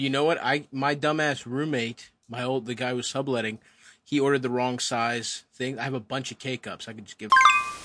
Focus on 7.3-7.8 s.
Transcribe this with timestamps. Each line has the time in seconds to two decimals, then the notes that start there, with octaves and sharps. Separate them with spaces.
7.32 C6
7.36 G6
7.41 C7
7.45 D6
7.50 D#7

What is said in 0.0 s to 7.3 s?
you know what? I my dumbass roommate, my old the guy who was subletting, he ordered the wrong size thing. I have a bunch of K cups. I could just give